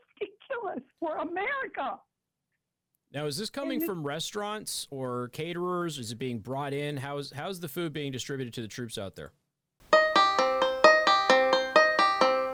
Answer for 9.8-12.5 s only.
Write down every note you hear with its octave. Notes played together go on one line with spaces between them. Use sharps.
D#5
G4
C4
C5
D#5
G4
C4
C5
D#5
G4
C4